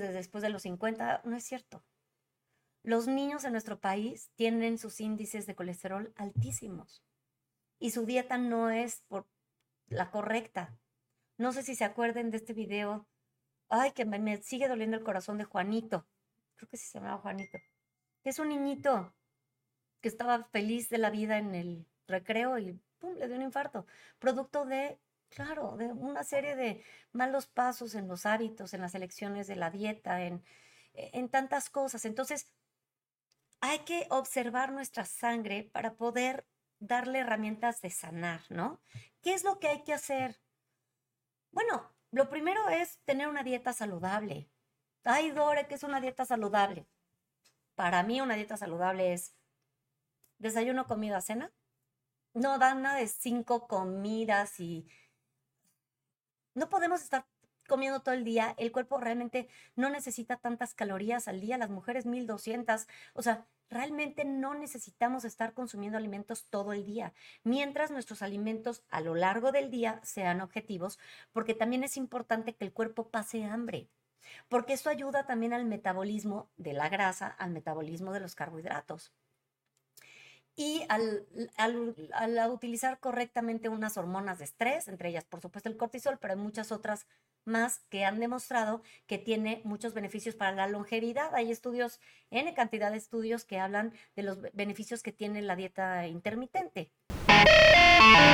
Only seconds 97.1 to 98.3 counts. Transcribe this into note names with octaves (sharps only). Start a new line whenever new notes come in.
E3 G#3
D#5 E5
E4 F5
A3
E3 D4